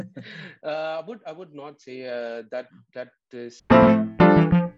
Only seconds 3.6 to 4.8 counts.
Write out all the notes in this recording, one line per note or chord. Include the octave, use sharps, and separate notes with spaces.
A2 F3 A#3 C4 E4
A#3
A3
F3 G3 D4 F4 A4
E3
F3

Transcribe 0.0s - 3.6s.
uh, I would I would not say uh, that that is